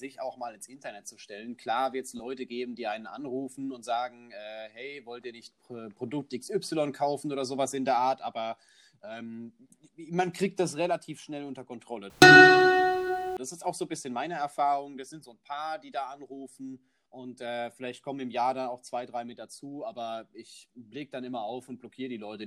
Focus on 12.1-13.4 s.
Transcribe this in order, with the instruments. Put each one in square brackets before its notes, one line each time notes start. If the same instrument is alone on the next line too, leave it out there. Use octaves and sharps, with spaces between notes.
[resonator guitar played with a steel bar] F#4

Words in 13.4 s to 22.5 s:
Das ist auch so ein bisschen meine Erfahrung. Das sind so ein paar, die da anrufen und äh, vielleicht kommen im Jahr dann auch zwei, drei mit dazu, aber ich blicke dann immer auf und blockiere die Leute